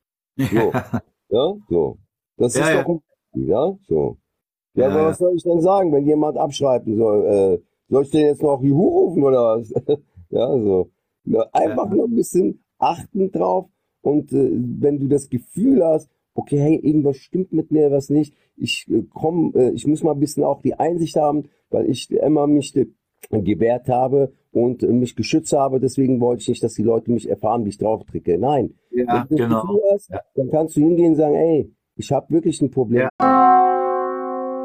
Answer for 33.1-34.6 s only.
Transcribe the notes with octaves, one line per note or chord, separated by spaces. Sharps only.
C4 F#4